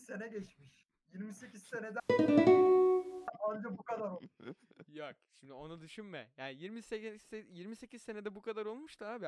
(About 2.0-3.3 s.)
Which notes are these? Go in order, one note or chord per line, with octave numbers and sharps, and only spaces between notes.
B4
D#4
D4
E4
F#4